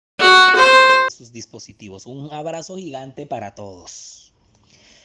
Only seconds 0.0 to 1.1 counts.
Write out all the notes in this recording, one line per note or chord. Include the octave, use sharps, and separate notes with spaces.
F#4
C5